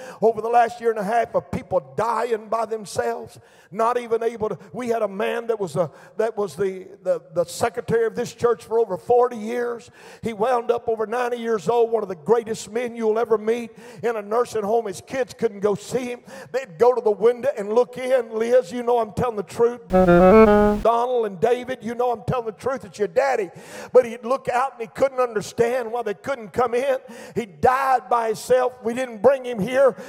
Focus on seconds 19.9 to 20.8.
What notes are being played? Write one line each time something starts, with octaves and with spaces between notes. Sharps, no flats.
F#3
F3
F#3
A3
G#3